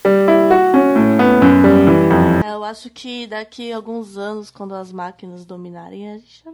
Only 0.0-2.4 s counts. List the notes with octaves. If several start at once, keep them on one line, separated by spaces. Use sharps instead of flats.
G3
E4
F#4
C#4
A2
B3
F#2
G3
E3
F2